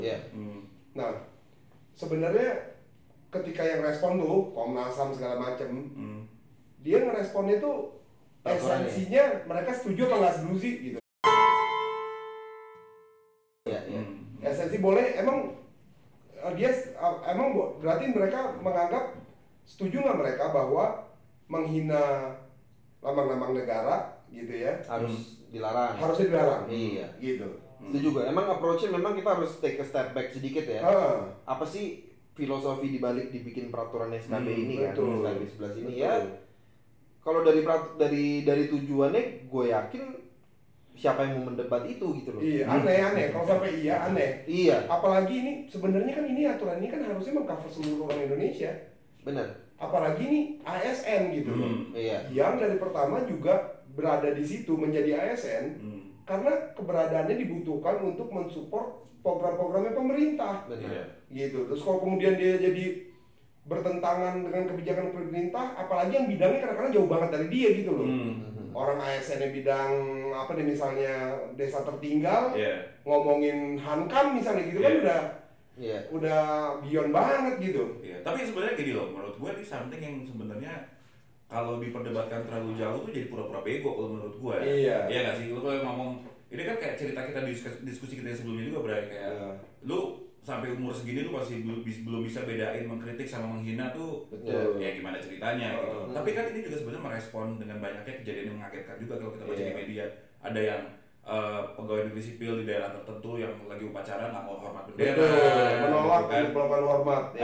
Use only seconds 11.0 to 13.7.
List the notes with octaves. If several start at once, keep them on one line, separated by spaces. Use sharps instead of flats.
A4 B5 C6